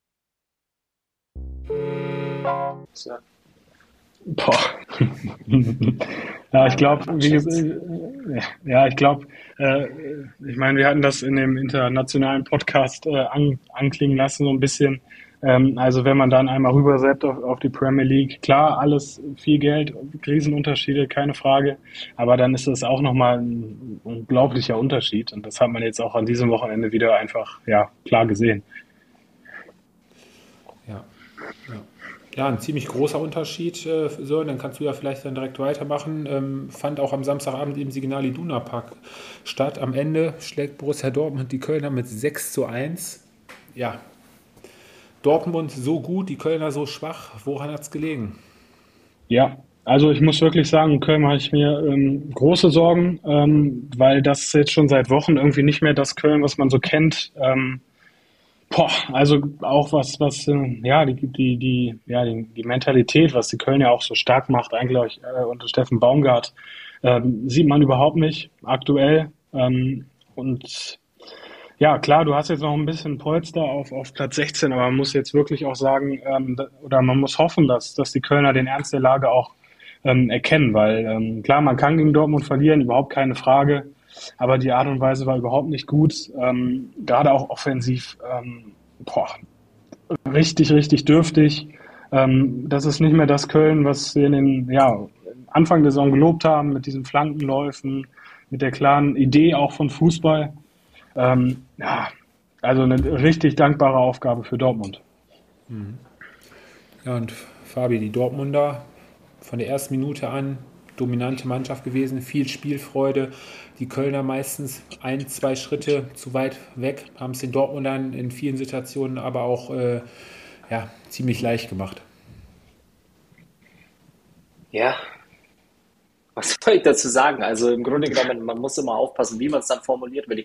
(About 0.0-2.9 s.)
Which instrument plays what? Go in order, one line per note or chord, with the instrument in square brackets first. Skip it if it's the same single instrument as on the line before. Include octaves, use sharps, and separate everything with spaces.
[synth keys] C2
[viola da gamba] C#3 F3 [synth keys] A4
[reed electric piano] C#5 F5 B5 [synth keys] G5 C6